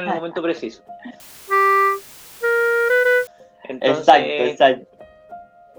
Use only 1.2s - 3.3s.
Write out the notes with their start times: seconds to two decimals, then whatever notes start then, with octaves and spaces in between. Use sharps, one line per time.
1.50 G4
2.43 A#4
2.89 B4
3.05 B4